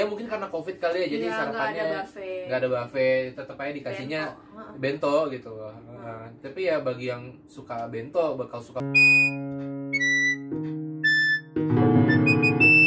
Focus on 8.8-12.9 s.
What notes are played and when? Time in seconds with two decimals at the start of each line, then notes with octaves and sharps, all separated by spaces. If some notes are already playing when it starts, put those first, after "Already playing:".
Already playing: C#3
8.95 D#7
9.93 C#7
9.99 B6
10.52 D#3
11.04 A6
11.56 D#3
11.70 B2
11.77 G#2
11.82 A2
11.95 C#3
12.08 D#3 A6
12.26 D#7
12.43 D#7
12.60 D#3 E7